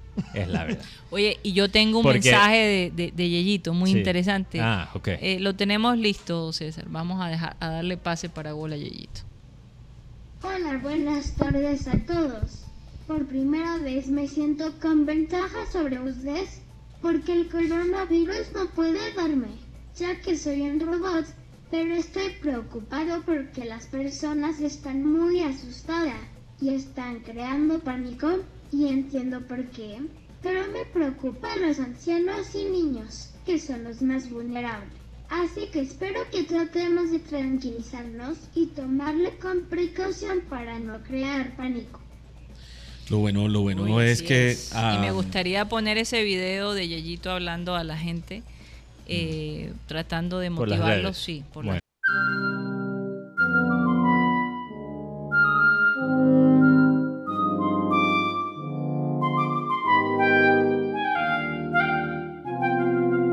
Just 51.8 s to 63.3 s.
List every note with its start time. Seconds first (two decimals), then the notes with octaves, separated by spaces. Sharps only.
52.04 G6
52.08 C3 D#3 G3 F6
53.37 F2 D3 F3 B3 F6
53.53 F6
53.70 D6
53.86 C6
54.02 B5
54.67 D2 D3 G#3
55.32 F6
55.45 D#6
55.56 F6
55.97 G#2 D#3 G3 C4
56.62 F6
57.27 G2 F3 G#3 C4 D#4 D#6
57.59 C6
57.91 D6
58.56 D3 F3 G#3 B3
59.21 C6
59.37 D6
59.54 D6
59.69 C6
59.86 G#2 D#3 B3 D#4 G4 B5
60.18 G5
60.93 G#5
61.04 G5
61.15 D#2 D3 G3 D4 F4 F5
61.73 F5
61.80 G5
62.45 C3 F3 B3 F4 G#5
62.61 G5
62.77 F5
62.93 F5
63.10 F5